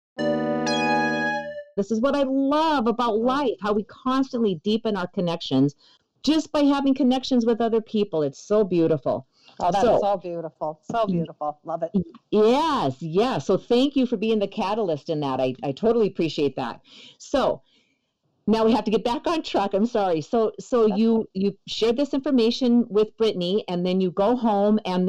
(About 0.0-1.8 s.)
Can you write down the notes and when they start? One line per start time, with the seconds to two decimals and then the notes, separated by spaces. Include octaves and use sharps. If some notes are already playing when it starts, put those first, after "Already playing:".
0.19 D#2 B3 D5
0.66 G#5